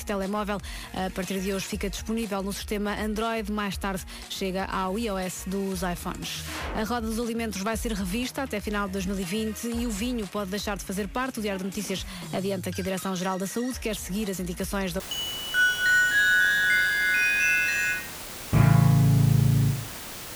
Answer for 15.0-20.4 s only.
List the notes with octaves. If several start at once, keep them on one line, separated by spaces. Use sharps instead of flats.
F#7
F#6
A#6
G#6
G6
C7
D#7
E7
A#6
A1 C#3 E3